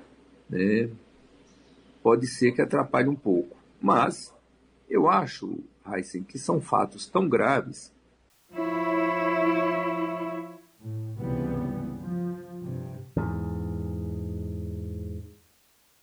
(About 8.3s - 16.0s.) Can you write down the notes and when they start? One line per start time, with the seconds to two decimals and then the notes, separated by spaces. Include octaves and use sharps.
8.52 F3 E4 C#5
10.79 A2
11.18 C#2 G2 C3 E3 G3 B3
12.01 F3
12.61 G2 C3
13.17 E2 G#2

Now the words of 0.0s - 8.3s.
Né, pode ser que atrapalhe um pouco. Mas eu acho, Heisen, que são fatos tão graves